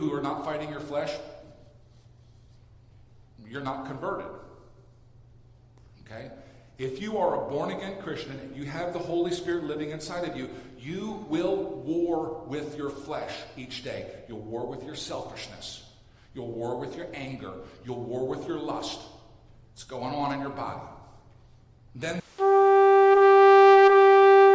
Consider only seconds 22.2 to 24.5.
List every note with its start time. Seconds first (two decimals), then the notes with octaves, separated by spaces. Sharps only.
22.41 G4
23.15 G4
23.89 G4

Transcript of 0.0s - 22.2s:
who are not fighting your flesh, you're not converted. Okay? If you are a born again Christian and you have the Holy Spirit living inside of you, you will war with your flesh each day. You'll war with your selfishness. You'll war with your anger. You'll war with your lust. It's going on in your body. Then